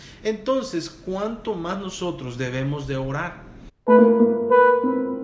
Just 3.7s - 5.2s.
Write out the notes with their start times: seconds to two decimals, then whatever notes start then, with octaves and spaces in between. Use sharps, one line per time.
3.88 A3 B4
3.98 A#3
4.19 A#3
4.51 B4
4.83 C4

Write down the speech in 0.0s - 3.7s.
entonces cuánto más nosotros debemos de orar.